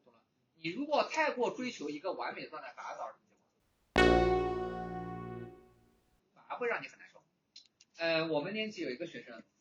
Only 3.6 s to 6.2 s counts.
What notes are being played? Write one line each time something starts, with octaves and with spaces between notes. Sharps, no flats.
A#1 F#4